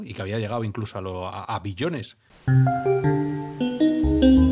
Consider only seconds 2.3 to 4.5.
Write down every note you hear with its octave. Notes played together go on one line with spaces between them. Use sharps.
C3
F5
G4
D3
B3
D#4
C#2
C4
D#2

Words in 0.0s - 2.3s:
Y que había llegado incluso a, lo- a- a billones.